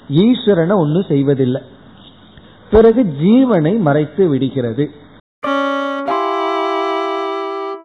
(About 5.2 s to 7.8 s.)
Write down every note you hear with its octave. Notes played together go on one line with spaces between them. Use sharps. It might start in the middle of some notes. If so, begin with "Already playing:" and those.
C#4 D5
E4 G4 F5 G#5 C6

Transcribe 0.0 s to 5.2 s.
ஈஸ்வரனை ஒன்னும் செய்வதில்லை. பிறகு ஜீவனை மறைத்து விடுகிறது.